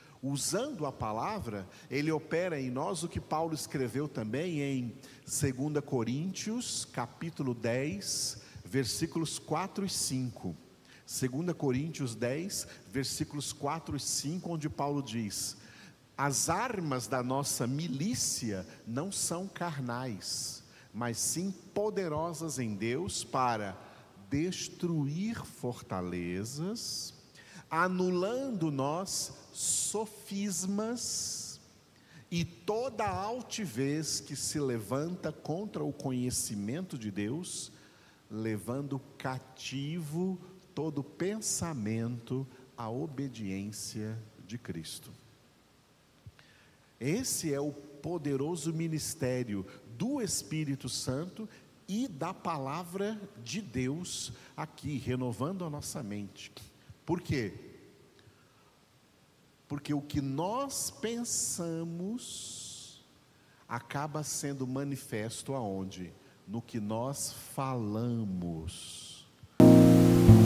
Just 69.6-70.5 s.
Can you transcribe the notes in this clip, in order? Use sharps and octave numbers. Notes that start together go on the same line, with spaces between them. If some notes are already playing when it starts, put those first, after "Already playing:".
Already playing: A#2 F3 C4 D#4
A2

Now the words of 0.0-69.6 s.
usando a palavra, ele opera em nós o que Paulo escreveu também em 2 Coríntios, capítulo 10, versículos 4 e 5. 2 Coríntios 10, versículos 4 e 5, onde Paulo diz: As armas da nossa milícia não são carnais, mas sim poderosas em Deus para destruir fortalezas, anulando nós sofismas e toda altivez que se levanta contra o conhecimento de Deus, levando cativo todo pensamento à obediência de Cristo. Esse é o poderoso ministério do Espírito Santo e da palavra de Deus aqui, renovando a nossa mente. Por quê? Porque o que nós pensamos acaba sendo manifesto aonde? No que nós falamos,